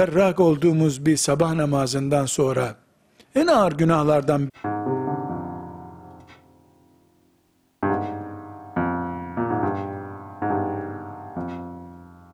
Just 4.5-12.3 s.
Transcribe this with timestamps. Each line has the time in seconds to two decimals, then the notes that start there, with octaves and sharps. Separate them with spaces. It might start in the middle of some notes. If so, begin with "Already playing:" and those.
4.64 G#2
4.86 C3
5.07 D3
5.29 F2
7.83 G2
7.90 G#2
8.76 F2
9.37 A#2
9.50 G#2
9.63 G2
10.42 G#2
10.50 G2
11.36 F2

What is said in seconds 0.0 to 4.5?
berrak olduğumuz bir sabah namazından sonra en ağır günahlardan